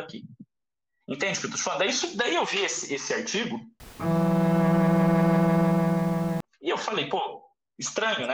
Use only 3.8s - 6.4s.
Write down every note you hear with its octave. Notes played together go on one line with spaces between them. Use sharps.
E3 F#3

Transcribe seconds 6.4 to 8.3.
e eu falei, pô, estranho, né?